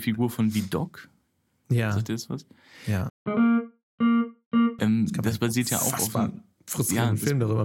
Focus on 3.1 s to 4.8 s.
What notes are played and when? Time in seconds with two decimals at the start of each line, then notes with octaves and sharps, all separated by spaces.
3.27 G#3
3.37 A#3
4.00 A#3
4.53 A#3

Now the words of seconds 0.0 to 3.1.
Figur von Vidocq? Ja, Sagt dir das was? ja.